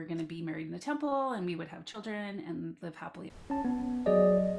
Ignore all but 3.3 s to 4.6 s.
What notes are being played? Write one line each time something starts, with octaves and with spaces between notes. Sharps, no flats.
C#4 A5
B3
F#3 G#4 D5 D#5